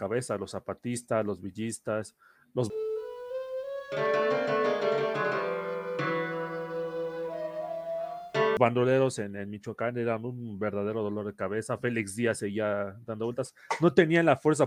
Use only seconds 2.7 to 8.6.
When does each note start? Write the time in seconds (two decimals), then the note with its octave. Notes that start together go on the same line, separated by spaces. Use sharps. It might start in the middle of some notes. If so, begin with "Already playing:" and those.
Already playing: A4
2.96 B4
3.30 C5
3.63 C#5
3.92 G#3
3.97 G3 A3 D5
4.14 A3 B3
4.30 A#3 C4
4.47 A3 B3
4.64 G#3 A#3
4.81 G3 A3
4.92 A#3
4.98 G3 A3
5.14 F#3 G#3
5.25 G#3
5.32 F3 G3 B4
5.99 E3 F#3
7.29 E5
7.33 D#5
7.51 D#5
7.61 F5
7.67 E5
7.84 E5
8.01 F5
8.34 G3 A3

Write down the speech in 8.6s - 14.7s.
bandoleros en, Michoacán eran un verdadero dolor de cabeza. Félix Díaz seguía dando vueltas. No tenían la fuerza